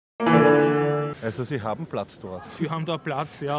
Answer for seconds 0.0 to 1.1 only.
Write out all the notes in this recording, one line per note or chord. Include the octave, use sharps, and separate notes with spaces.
A#3
E3
D3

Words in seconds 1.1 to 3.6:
Also Sie haben Platz dort? Die haben da Platz, ja.